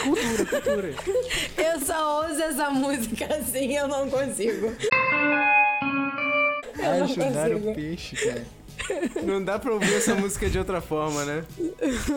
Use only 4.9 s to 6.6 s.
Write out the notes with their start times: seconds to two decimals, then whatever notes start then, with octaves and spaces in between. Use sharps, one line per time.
4.92 C5
5.12 D4
5.32 G#5
5.82 C#4
6.18 D5